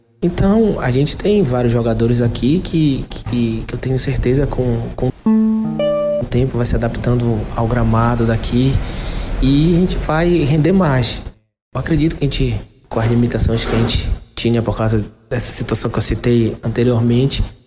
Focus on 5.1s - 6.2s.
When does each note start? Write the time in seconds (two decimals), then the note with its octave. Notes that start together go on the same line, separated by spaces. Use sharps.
5.26 A3
5.64 D#3
5.79 D5